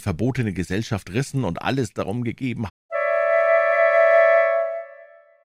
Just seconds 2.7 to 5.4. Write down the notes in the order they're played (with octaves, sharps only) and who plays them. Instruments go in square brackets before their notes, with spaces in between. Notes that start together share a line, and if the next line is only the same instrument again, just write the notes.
[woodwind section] C#5 D5 E5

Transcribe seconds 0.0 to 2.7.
verbotene Gesellschaft rissen und alles darum gegeben